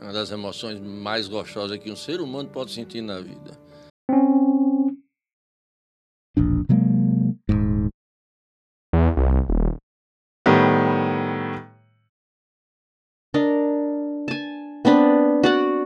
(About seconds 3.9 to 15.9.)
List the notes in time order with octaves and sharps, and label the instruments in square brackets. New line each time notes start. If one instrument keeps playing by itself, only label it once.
[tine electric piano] C4 C#4
[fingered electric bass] E1 A#1 D4
C3 F#3 G#3 A#3
D#1 G#1 G#2
[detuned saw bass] E2
C2
D#1
[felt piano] A2 D#3 G3 B3
[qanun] D4 A#4 D#5
G#5 A5
B3 C4 D4 B4
F#4 D5 F#5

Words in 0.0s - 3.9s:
É uma das emoções mais gostosas que um ser humano pode sentir na vida.